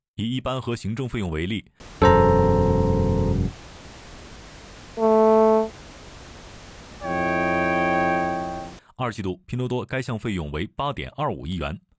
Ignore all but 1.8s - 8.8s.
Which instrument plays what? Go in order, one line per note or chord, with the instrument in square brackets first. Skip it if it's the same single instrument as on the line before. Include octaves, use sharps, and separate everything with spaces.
[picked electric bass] E1 F#2 [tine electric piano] A4 C5 A#5
[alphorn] A3
[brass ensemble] F2 E4 C#5 D#5 G5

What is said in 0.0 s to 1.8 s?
以一般和行政费用为例，